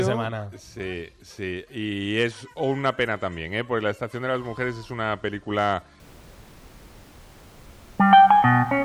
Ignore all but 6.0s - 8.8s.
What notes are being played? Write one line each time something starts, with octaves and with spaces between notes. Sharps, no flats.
G3
G5
G#5
B2
C#4